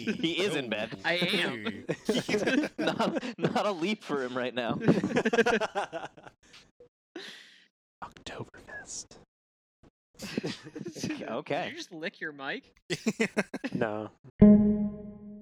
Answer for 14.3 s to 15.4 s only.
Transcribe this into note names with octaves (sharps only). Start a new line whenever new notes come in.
G#3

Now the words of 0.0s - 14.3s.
he is in bed. I am. Not, not a leap for him right now. Oktoberfest. Did Okay. you just lick your mic? No.